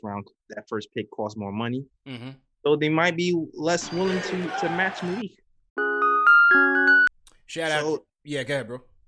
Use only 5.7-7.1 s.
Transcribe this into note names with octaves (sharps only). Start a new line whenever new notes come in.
C#4 F4 G#4 F#6
D#6
F6
C#4 F#4 G#6
F#6
F#6